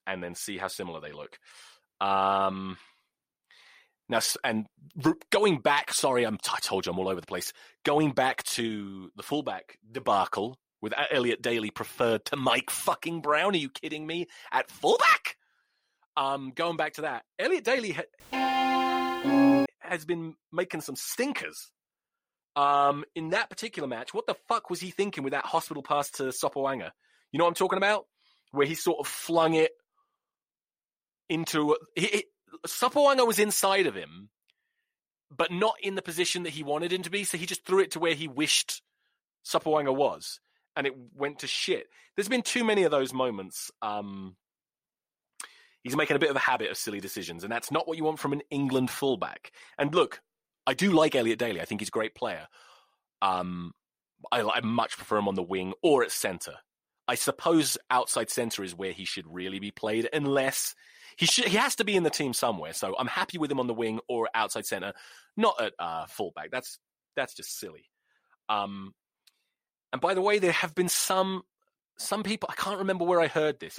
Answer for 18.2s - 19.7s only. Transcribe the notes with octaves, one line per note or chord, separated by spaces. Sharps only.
C4 F4
C3 C#4 C#5 G#5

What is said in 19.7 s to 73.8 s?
has been making some stinkers. Um, in that particular match, what the fuck was he thinking with that hospital pass to Sopoaga? You know what I'm talking about? Where he sort of flung it into, he, he, Sopoaga was inside of him but not in the position that he wanted him to be. So he just threw it to where he wished Sopoaga was, and it went to shit. There's been too many of those moments. Um, he's making a bit of a habit of silly decisions, and that's not what you want from an England fullback. And look, I do like Elliot Daly. I think he's a great player. Um, I, I much prefer him on the wing or at centre. I suppose outside centre is where he should really be played, unless he should, he has to be in the team somewhere. So I'm happy with him on the wing or outside center, not at uh, fullback. That's that's just silly. Um, and by the way, there have been some some people. I can't remember where I heard this.